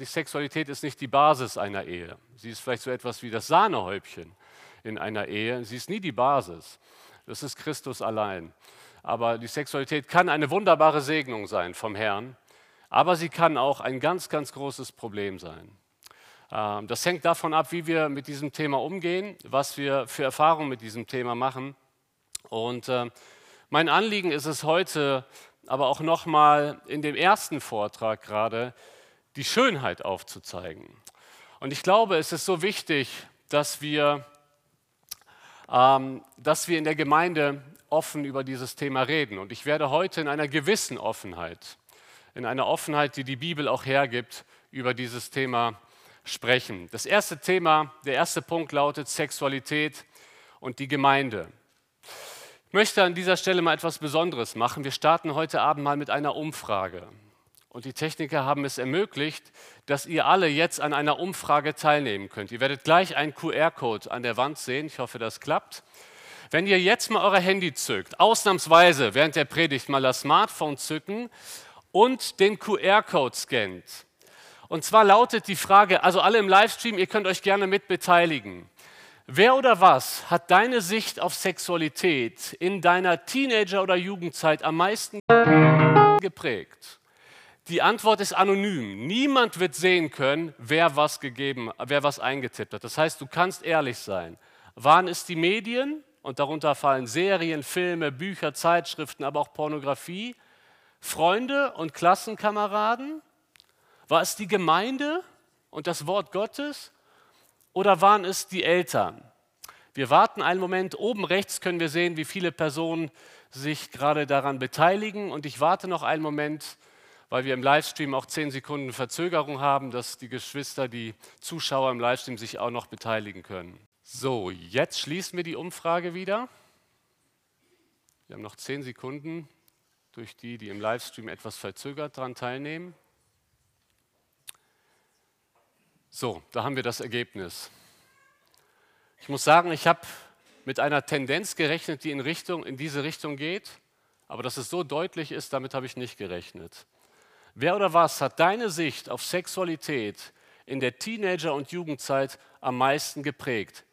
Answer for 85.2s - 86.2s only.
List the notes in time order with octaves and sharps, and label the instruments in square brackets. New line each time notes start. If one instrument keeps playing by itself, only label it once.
[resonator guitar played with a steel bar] A#3
[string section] D#3 [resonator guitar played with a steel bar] A#3
[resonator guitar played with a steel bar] C3
C3
G#4